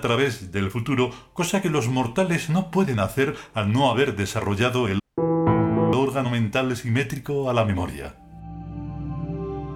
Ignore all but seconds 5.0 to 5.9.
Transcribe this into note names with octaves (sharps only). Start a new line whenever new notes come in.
E3
A2
E3